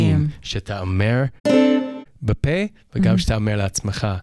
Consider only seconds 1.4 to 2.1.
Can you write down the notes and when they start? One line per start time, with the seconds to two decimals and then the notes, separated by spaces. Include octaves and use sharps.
1.45 D4
1.49 C4
1.53 A4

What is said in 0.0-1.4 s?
המילים שאתה אומר